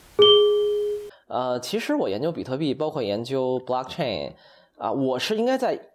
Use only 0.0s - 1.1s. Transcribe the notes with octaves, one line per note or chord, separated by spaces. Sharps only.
G#4 G7